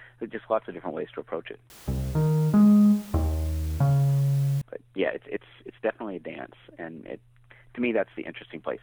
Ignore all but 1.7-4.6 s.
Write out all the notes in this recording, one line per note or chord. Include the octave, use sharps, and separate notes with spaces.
C2
D#3
G#3
D#2
C#3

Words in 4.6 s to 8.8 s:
But yeah, it's it's it's definitely a dance, and it to me that's the interesting place.